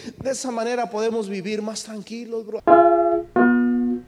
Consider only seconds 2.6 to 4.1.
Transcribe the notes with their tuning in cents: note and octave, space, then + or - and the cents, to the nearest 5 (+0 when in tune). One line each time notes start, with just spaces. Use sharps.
F4 -15 G#4 +0 E5 +45
B3 -25 F4 +45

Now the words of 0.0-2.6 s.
de esa manera podemos vivir más tranquilos, bro.